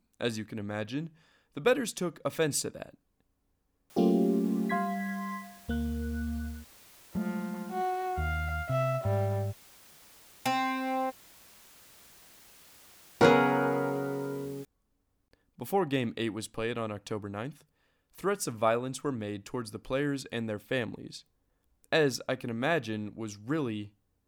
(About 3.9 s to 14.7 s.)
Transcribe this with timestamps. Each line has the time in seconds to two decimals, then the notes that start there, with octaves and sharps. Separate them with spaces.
3.96 F#3 A3 A#3 C#4 F4 G4
4.69 G3 F5 C6 G#6 B6
5.68 D2 A#3 F#6
7.15 F3 F#3 G#3 A3
7.71 F#4
8.18 D#2 F5
8.69 C3 E5
9.05 G#2 G3
10.46 C4
13.21 C#3 F#3 B3 G#4 A#4 F#5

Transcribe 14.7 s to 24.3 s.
before Game 8 was played on October 9th, threats of violence were made towards the players and their families, as I can imagine was really